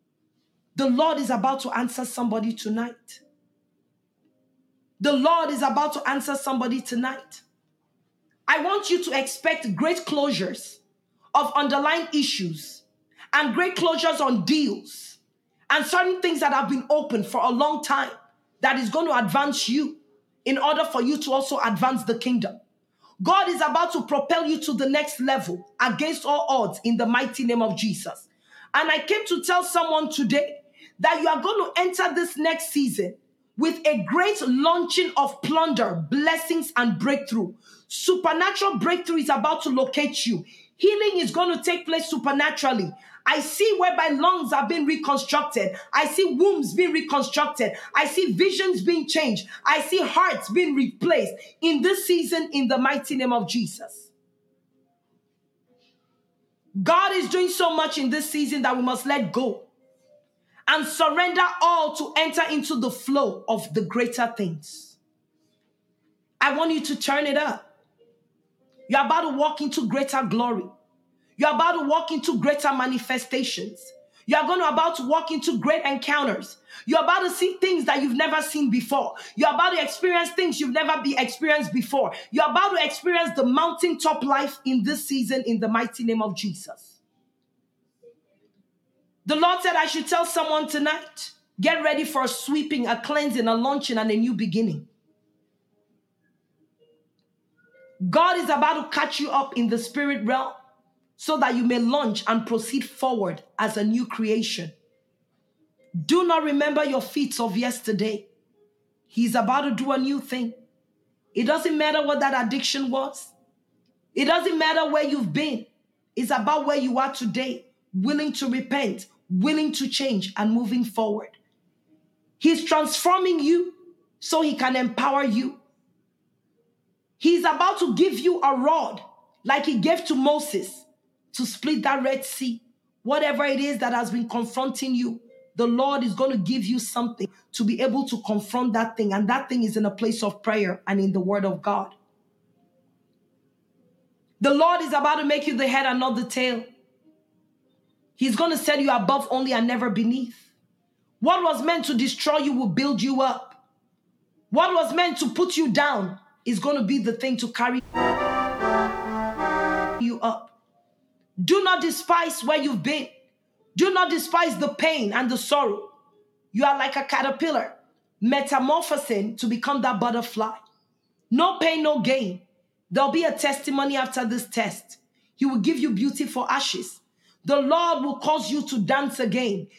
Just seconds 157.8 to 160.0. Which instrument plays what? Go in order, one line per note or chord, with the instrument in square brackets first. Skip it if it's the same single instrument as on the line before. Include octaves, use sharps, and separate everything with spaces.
[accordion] G2 B2 F3 B3 E4 A#5
C4 D5
F#3 A3 G4
A3
F#3 D#4 G4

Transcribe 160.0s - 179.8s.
you up. Do not despise where you've been. Do not despise the pain and the sorrow. You are like a caterpillar, metamorphosing to become that butterfly. No pain, no gain. There'll be a testimony after this test. He will give you beauty for ashes. The Lord will cause you to dance again.